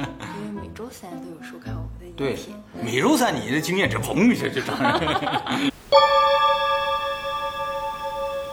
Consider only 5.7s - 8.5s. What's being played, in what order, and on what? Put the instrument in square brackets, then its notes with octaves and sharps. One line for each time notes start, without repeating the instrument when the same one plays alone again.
[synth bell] C#5 A5 D6